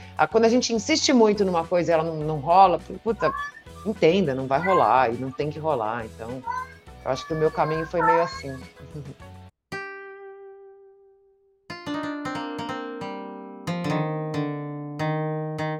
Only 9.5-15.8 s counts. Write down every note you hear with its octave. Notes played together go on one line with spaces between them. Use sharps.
G4
F4
D4
D#4
D4
C4
A#3
A#3
C4
G3
F3
D3
D#3
D3
D#3
D#3